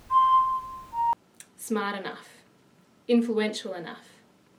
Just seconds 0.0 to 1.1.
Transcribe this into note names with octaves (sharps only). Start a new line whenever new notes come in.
C6
A#5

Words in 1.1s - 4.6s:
smart enough, influential enough